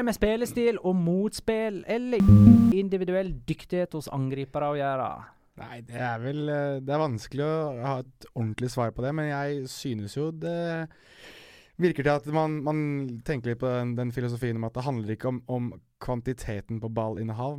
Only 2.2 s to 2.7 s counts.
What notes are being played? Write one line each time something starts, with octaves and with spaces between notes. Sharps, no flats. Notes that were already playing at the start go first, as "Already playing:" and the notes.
Already playing: G3
G#2
A#3